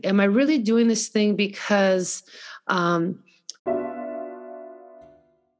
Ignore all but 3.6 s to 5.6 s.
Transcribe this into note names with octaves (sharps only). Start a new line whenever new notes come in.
B3 D4 F4 F#4 E5